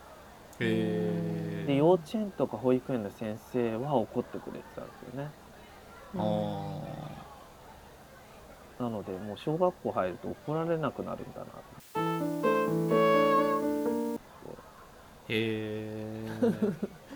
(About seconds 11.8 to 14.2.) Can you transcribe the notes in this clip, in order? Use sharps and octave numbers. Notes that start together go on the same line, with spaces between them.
E3 A4
D4
A3 C5
E3
A3 C#5
D4
D4
D4
A#3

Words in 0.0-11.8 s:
へえで幼稚園とか保育園の先生は怒ってくれてたんですよね。あなのでもう小学校入ると怒られなくなるんだなと